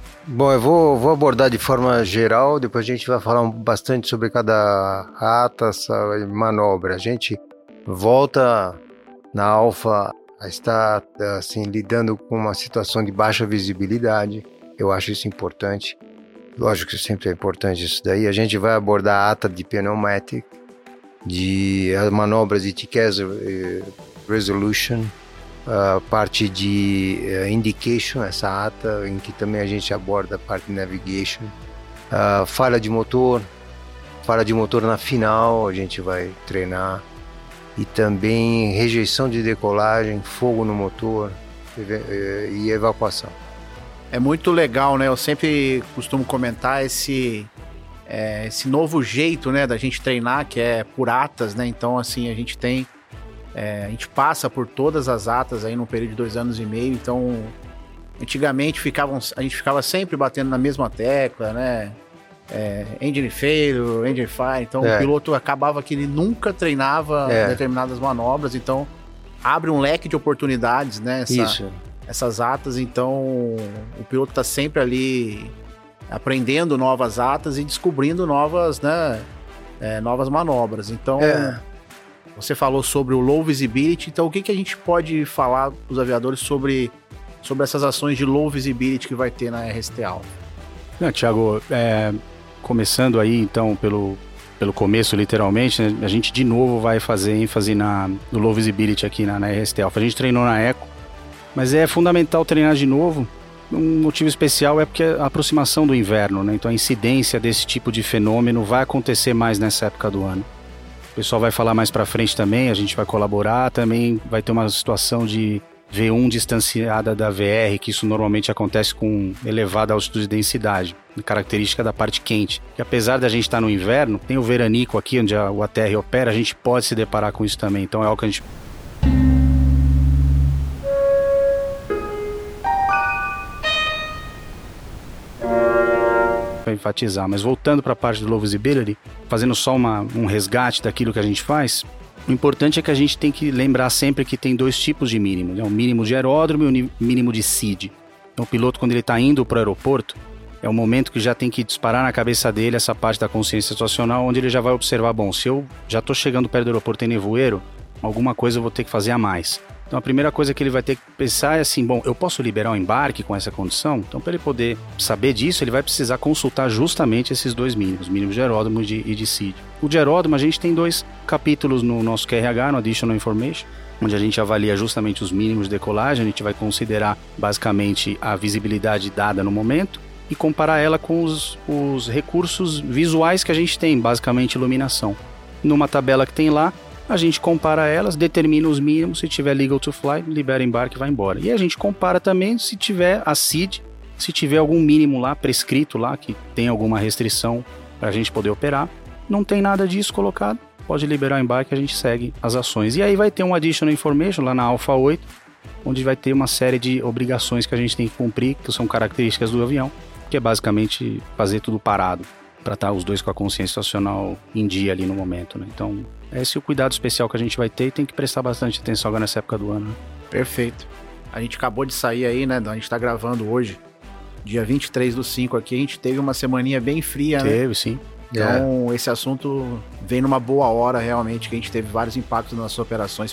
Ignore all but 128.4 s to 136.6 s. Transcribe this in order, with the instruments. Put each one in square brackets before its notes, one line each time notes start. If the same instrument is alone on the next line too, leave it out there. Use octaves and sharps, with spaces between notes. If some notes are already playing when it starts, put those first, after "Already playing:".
[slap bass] C#2 C4
[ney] C#5
[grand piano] G#4
[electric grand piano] G5 A#5
D6 F#6 D#7
[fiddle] D#5
[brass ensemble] B1 A#2 A#3 [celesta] F#4 D5